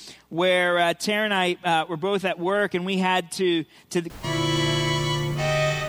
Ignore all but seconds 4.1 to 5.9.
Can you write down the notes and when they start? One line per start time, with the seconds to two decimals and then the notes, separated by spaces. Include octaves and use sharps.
4.24 A#2 D3 F3 E4 D5 B5 C#6
5.38 F#4 G4 A4 D#5